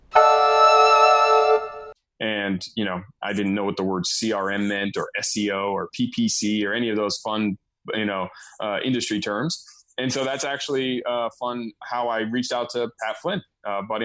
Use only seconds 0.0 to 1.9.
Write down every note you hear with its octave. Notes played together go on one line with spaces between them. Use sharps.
A4 D5 D#5 F5 F#5 A5 E6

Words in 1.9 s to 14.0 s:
And, you know, I didn't know what the word CRM meant or SEO or PPC or any of those fun, you know, uh, industry terms. And so that's actually uh, fun how I reached out to Pat Flynn, a buddy